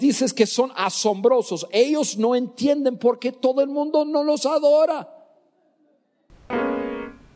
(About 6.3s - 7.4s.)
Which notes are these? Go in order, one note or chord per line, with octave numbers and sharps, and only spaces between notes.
G#3 A#3 B3 C#4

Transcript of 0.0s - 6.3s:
dices que son asombrosos, ellos no entienden por qué todo el mundo no los adora.